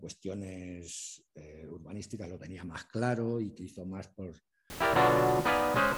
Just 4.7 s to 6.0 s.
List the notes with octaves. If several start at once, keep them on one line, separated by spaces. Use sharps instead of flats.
E4 G4 A#4 D5
B2 D3 F#3 D4 F4 F#4
B3 D#4 B4 D5 F5 G#5
G#3 C#4 G#4 C5